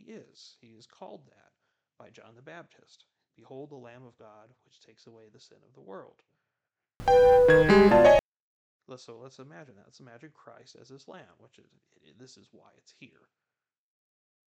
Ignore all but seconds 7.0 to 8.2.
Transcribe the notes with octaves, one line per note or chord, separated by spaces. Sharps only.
B4 G5
D#3 G#6
G3 G#3 G4
B2 F4 D5 A5
C#5 D#5 G#5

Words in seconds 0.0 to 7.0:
is, He is called that by John the Baptist. Behold, the Lamb of God, which takes away the sin of the world.